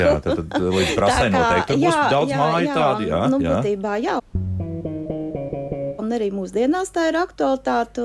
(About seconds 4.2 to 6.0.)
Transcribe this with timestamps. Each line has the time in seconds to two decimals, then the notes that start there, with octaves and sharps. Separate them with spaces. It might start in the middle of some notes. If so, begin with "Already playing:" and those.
4.35 F#2
4.60 E3
4.85 D#3
5.10 D#3
5.35 C#3
5.53 C#3
5.72 C#3